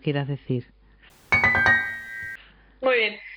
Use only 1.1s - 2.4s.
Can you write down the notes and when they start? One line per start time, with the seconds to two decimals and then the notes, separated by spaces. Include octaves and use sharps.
1.32 C#7
1.44 B6
1.55 G6
1.66 A#6